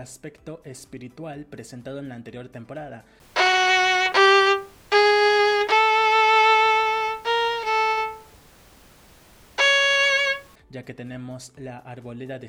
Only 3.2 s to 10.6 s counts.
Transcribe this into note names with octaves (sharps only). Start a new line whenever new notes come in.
F#4
G4
G#4
A4
A#4
A4
C#5